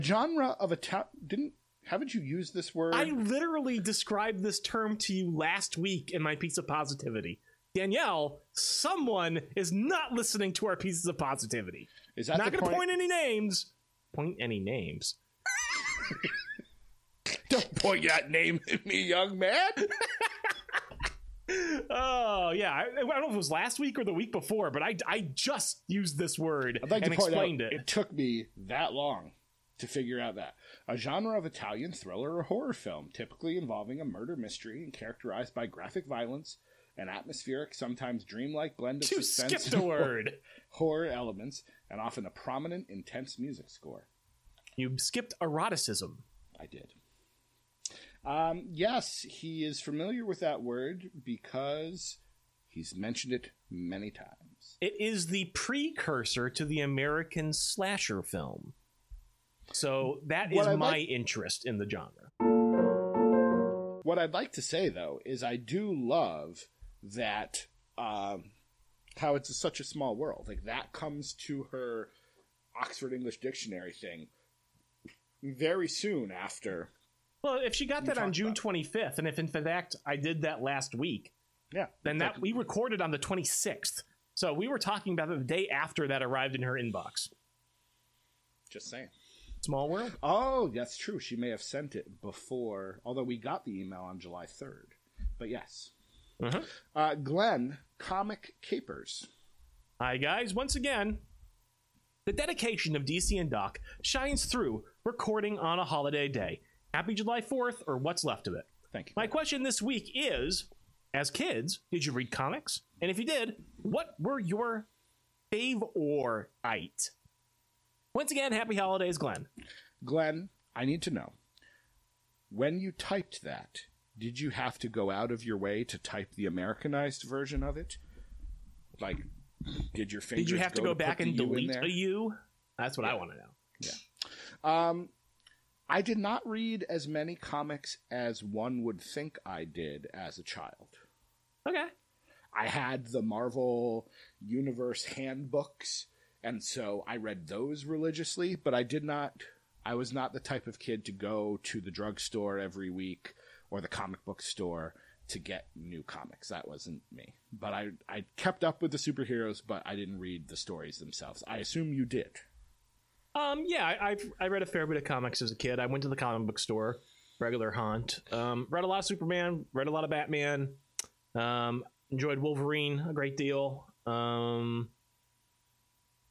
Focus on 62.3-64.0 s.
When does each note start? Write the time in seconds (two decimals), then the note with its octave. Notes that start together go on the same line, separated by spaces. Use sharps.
62.40 A#2 A4
62.73 C5
62.77 F#3 A#4
63.14 A#2 A4
63.32 C5
63.51 F#3 A#4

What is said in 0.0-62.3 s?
genre of a ta- didn't haven't you used this word? I literally described this term to you last week in my piece of positivity. Danielle, someone is not listening to our pieces of positivity. Is that not going to point? any names. Point any names. Don't point that name at me, young man. Oh yeah, I, I don't know if it was last week or the week before, but I, I just used this word I'd like and to point out it. it. took me that long to figure out that a genre of Italian thriller or horror film, typically involving a murder mystery and characterized by graphic violence, an atmospheric, sometimes dreamlike blend of You suspense and word. horror elements, and often a prominent, intense music score. You skipped eroticism. I did. Um, yes, he is familiar with that word because he's mentioned it many times. It is the precursor to the American slasher film. So that is What I my like- interest in the genre.